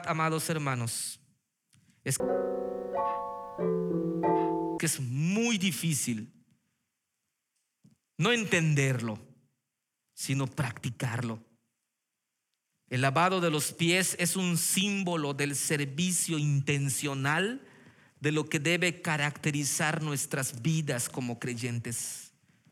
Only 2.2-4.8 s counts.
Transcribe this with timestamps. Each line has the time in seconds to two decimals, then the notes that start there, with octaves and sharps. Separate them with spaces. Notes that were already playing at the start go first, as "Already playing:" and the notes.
Already playing: F#3 G3 B3 C4
2.28 A#4 C#5 F#5
2.93 C#5 F5 A5 C#6
3.58 F3 F#4 A4 D5
3.90 E3
4.23 E3 F#4 A4 D5 F5 A5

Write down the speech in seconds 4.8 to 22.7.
que es muy difícil no entenderlo, sino practicarlo. El lavado de los pies es un símbolo del servicio intencional de lo que debe caracterizar nuestras vidas como creyentes.